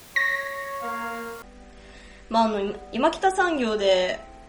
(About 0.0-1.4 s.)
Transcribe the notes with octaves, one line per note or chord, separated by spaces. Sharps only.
C#5 A#6
A#3 F5